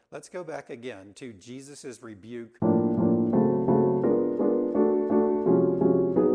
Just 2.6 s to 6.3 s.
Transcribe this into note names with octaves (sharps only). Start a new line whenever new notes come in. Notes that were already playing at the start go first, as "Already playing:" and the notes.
A2 F3 A#3 D4
A2 F3 A#3 D4
C#3 F#3 A3 C4
C#3 F#3 A3 C4
G#3 B3 D4 F4 A#4
G#3 B3 D4 F4 A#4
A3 D4 F#4 A4
A3 D4 F#4 A4
C3 F3 G#3 C#4 F#4
C3 F3 G#3 C#4 F#4
F#3 B3 D#4 G#4